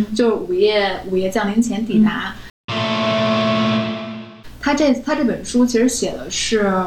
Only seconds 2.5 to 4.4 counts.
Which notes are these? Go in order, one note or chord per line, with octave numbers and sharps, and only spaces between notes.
A#2 A3